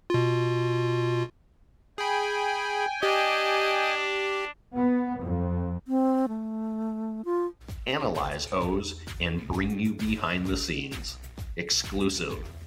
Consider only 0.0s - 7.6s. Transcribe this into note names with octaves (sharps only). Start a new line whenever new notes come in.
B2 F4
G#4 G5 G#5 B5
D4 G4 D#5
B3
F2
C4
A3
F4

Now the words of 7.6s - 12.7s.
analyze O's, and bring you behind the scenes. Exclusive,